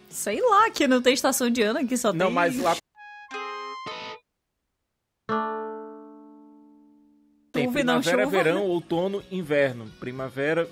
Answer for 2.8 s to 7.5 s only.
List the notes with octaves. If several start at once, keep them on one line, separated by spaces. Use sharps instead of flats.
G#5
C4 G#4 C6
A4 B4 D#5
A3 D4